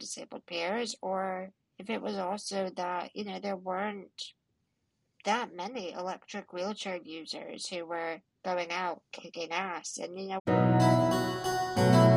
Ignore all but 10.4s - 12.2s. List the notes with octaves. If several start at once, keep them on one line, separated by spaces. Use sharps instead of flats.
E2 B2 F#3 B3 D#4
E4
F#4
F#4
B2 F#3 A3 F#4
E4